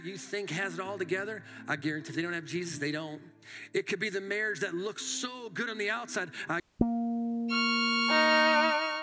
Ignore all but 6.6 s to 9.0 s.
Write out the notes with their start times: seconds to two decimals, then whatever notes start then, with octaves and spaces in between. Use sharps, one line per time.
6.81 A#3
7.50 C#6 F6
8.10 D#4